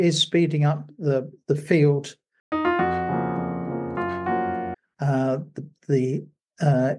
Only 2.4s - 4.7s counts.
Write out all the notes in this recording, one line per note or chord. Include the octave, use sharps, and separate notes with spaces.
D#4
F4
F2 F#4
C#3 F3 A#3
F2
C#3 F3 A#3
F#2 F4
F3 A#3 C#4 F#4